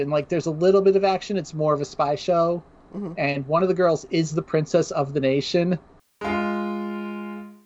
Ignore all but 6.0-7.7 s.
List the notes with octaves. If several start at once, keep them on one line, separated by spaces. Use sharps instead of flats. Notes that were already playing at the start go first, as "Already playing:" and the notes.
G#3 F4